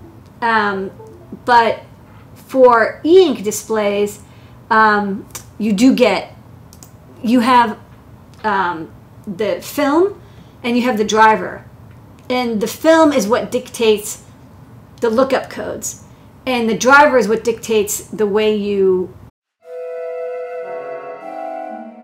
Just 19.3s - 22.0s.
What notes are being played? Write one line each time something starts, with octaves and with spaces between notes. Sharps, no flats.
B4 E5 F5
D2 C#3 F#3
C4 D#4 F#5 G5
A3 A#3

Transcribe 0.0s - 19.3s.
Um, but for e-ink displays, um, you do get, you have um, the film and you have the driver. And the film is what dictates the lookup codes. And the driver is what dictates the way you